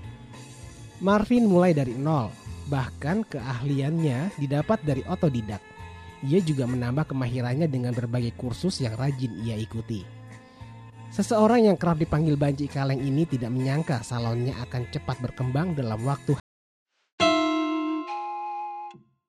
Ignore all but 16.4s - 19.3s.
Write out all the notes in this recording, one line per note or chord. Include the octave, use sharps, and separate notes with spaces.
D#4 F4 E5
G#5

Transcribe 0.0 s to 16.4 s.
Marvin mulai dari nol, bahkan keahliannya didapat dari otodidak. Ia juga menambah kemahirannya dengan berbagai kursus yang rajin ia ikuti. Seseorang yang kerap dipanggil Banji Kaleng ini tidak menyangka salonnya akan cepat berkembang dalam waktu